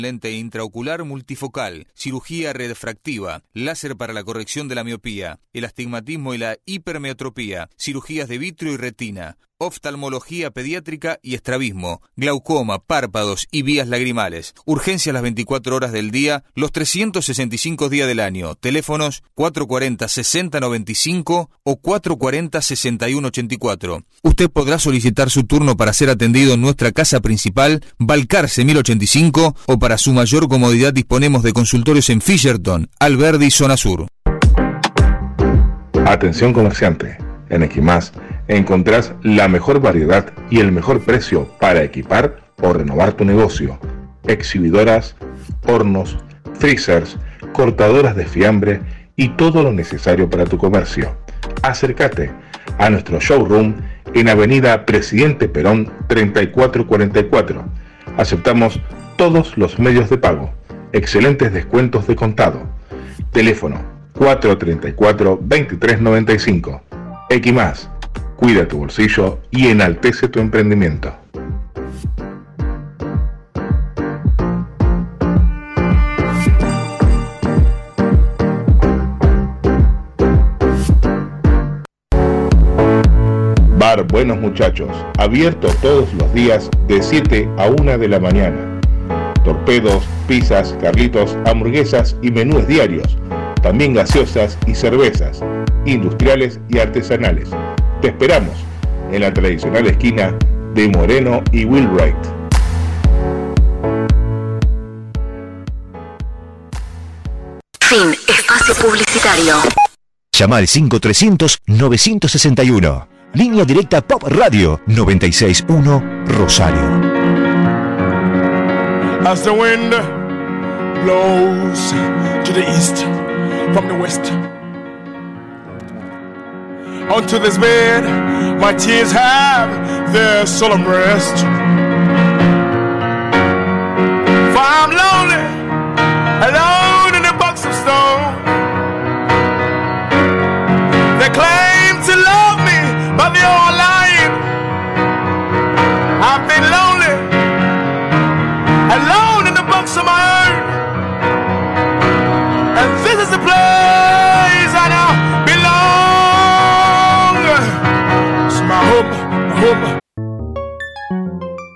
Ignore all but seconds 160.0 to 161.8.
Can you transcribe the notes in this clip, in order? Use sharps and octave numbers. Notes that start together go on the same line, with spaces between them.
A2
D#2
C#5
A6
G#5
F#3
F2
C5
D6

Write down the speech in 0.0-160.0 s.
lente intraocular multifocal. Cirugía redfractiva. Láser para la corrección de la miopía. El astigmatismo y la hipermeotropía. Cirugías de vitrio y retina oftalmología pediátrica y estrabismo, glaucoma, párpados y vías lagrimales. Urgencia las 24 horas del día, los 365 días del año. Teléfonos 440-6095 o 440-6184. Usted podrá solicitar su turno para ser atendido en nuestra casa principal, Balcarce 1085, o para su mayor comodidad disponemos de consultorios en Fisherton, Alberdi, Zona Sur. Atención comerciante. En Equimás encontrás la mejor variedad y el mejor precio para equipar o renovar tu negocio. Exhibidoras, hornos, freezers, cortadoras de fiambre y todo lo necesario para tu comercio. Acércate a nuestro showroom en Avenida Presidente Perón 3444. Aceptamos todos los medios de pago. Excelentes descuentos de contado. Teléfono 434-2395. Equimás, cuida tu bolsillo y enaltece tu emprendimiento. Bar Buenos Muchachos, abierto todos los días de 7 a 1 de la mañana. Torpedos, pizzas, carlitos, hamburguesas y menús diarios también gaseosas y cervezas, industriales y artesanales. Te esperamos en la tradicional esquina de Moreno y Wheelwright. Fin. Espacio publicitario. Llama al 5300-961. Línea directa Pop Radio 961 Rosario. As the wind blows to the east. from the west. Onto this bed, my tears have their solemn rest. For I'm lonely, alone in a box of stone. They claim to love me, but they all lying. I've been lonely, alone in the box of my own. And this is the place home,